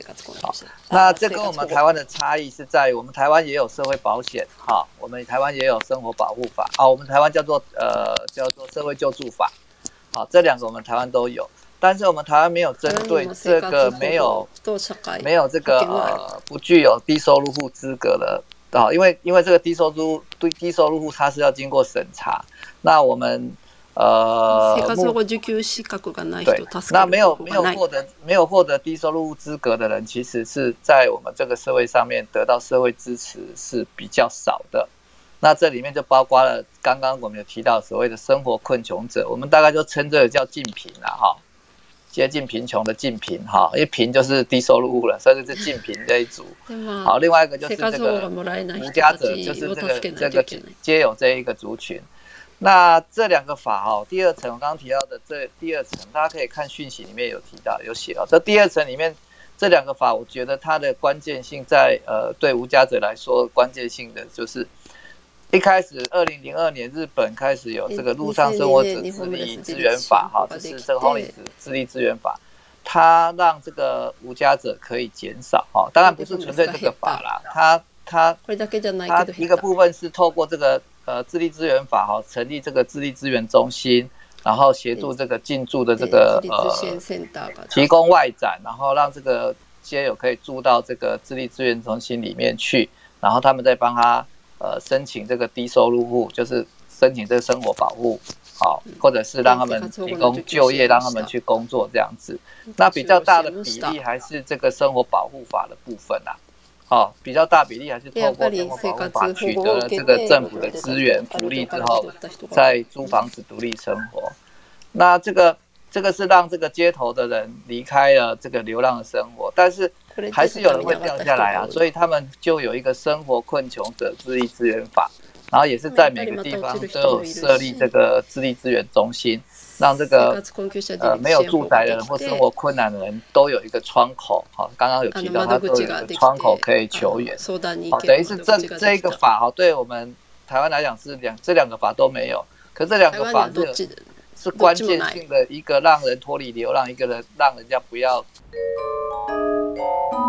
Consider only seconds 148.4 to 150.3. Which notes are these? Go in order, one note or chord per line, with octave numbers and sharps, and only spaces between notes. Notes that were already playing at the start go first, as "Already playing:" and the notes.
A#4 C#5
A4 D5 C6 D6
G#5 A#5
D4 G#4 D#5 E5 D#6
C5 C#5 F5 F#5 A5 A#5
A#3 B3 D#4 G5 B5 D#6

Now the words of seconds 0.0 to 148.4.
好，那这跟我们台湾的差异是在于，我们台湾也有社会保险哈，我们台湾也有生活保护法啊，我们台湾叫做呃叫做社会救助法。好，这两个我们台湾都有，但是我们台湾没有针对这个没有没有这个呃不具有低收入户资格的啊，因为因为这个低收入对低收入户它是要经过审查，那我们呃对，那没有没有获得没有获得低收入户资格的人，其实是在我们这个社会上面得到社会支持是比较少的。那这里面就包括了刚刚我们有提到所谓的生活困穷者，我们大概就称这个叫近贫了哈，接近贫穷的近贫哈，因为贫就是低收入户了，所以是近贫这一组。好，另外一个就是这个无家者，就是这个这个皆有这一个族群。那这两个法哦，第二层我刚刚提到的这第二层，大家可以看讯息里面有提到有写哦，这第二层里面这两个法，我觉得它的关键性在呃，对无家者来说，关键性的就是一开始二零零二年日本开始有这个陆上生活者自立资源法哈，就是这个后里子自立资源法，它让这个无家者可以减少哈，当然不是纯粹这个法啦，它它它一个部分是透过这个。呃，智力资源法哈，成立这个智力资源中心，然后协助这个进驻的这个呃，提供外展，然后让这个街友可以住到这个智力资源中心里面去，然后他们再帮他呃申请这个低收入户，就是申请这个生活保护，好，或者是让他们提供就业，让他们去工作这样子。那比较大的比例还是这个生活保护法的部分啊。好，比较大比例还是透过生活保护法取得了这个政府的资源福利之后，再租房子独立生活。那这个这个是让这个街头的人离开了这个流浪的生活，但是还是有人会掉下来啊，所以他们就有一个生活困穷者自立资源法，然后也是在每个地方都有设立这个自立资源中心。让这个呃没有住宅的人或生活困难的人都有一个窗口，好，刚刚有提到他都有一个窗口可以求援，好，等于是这这一个法哈，对我们台湾来讲是两这两个法都没有，可这两个法是是关键性的一个让人脱离流浪，一个人让人家不要